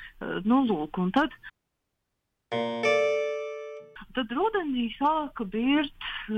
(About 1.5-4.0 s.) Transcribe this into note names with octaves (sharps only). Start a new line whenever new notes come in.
A#2
A4 D5